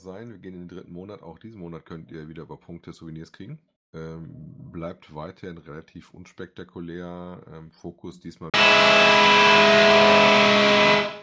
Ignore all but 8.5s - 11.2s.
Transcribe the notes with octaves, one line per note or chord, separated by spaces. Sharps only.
G#3 E4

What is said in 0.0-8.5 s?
sein? Wir gehen in den dritten Monat. Auch diesen Monat könnt ihr wieder über Punkte Souvenirs kriegen. Ähm, bleibt weiterhin relativ unspektakulär. Ähm, Fokus diesmal